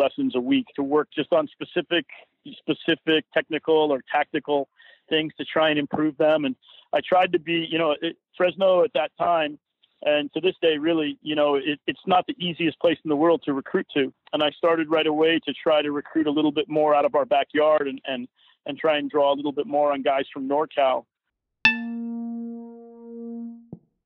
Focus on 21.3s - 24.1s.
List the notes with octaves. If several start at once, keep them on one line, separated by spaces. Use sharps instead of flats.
A#3 A5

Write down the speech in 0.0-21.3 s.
lessons a week to work just on specific specific technical or tactical things to try and improve them. And I tried to be, you know, it, Fresno at that time and to this day, really, you know, it, it's not the easiest place in the world to recruit to. And I started right away to try to recruit a little bit more out of our backyard and and and try and draw a little bit more on guys from NorCal